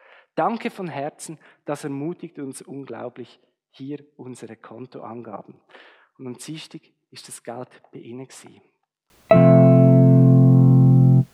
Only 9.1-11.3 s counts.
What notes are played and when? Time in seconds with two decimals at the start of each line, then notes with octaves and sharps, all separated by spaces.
9.31 C3 F3 A3 E5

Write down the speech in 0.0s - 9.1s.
Danke von Herzen, das ermutigt uns unglaublich. Hier unsere Kontoangaben. Und am Dienstag ist das Geld bei Ihnen gewesen.